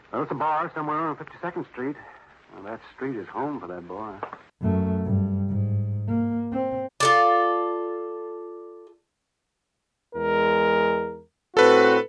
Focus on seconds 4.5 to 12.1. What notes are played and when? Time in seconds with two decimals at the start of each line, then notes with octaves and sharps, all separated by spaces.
4.61 F#2 A3
5.04 G2
5.48 G#2
6.07 A#3
6.52 C4
7.00 F4 A4 D5
10.15 E2 G#3 A#4
11.57 A2 C4 F#4 A4 B4